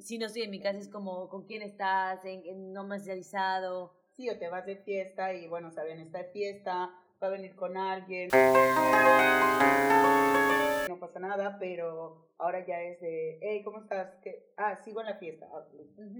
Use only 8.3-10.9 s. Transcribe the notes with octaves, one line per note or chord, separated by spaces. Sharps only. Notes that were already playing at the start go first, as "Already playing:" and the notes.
C3
C5
D#4
G#4
C5
F#5
C6
C#3
A4
C#5
C#5
D5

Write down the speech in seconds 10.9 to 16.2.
no pasa nada, pero ahora ya es de, hey, ¿cómo estás? ¿Qué? Ah, sigo en la fiesta, Ah, listo, Ujú.